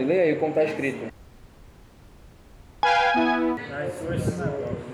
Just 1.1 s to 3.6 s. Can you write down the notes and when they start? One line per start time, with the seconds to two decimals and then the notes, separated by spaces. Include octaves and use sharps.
2.83 B4 F5 G5 G#5
3.14 B3 E4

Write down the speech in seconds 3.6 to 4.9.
Nas suas sinagogas.